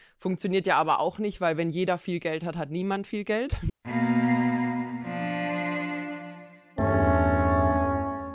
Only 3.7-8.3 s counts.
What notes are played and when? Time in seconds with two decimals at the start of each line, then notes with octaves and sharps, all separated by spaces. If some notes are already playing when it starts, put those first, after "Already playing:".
3.85 B2 A#3
5.03 F3 D4
6.78 E2 G2 A3 C#4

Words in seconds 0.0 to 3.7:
Funktioniert ja aber auch nicht, weil wenn jeder viel Geld hat, hat niemand viel Geld.